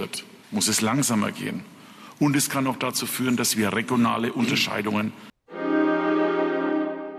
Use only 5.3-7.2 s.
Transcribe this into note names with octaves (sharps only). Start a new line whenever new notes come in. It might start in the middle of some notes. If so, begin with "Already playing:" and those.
F3 G#3 C#4 D#4 G4